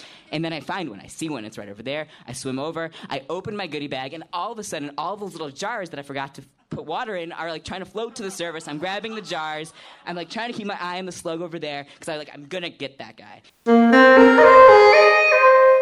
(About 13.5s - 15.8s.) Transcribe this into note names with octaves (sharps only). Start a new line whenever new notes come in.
A#3
C4
A#4
D#5
C5
G#4
D#5
C5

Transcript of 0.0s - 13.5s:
And then I find one. I see one. It's right over there. I swim over. I open my goodie bag, and all of a sudden, all those little jars that I forgot to put water in are like trying to float to the surface. I'm grabbing the jars. I'm like trying to keep my eye on the slug over there because I'm like I'm gonna get that guy.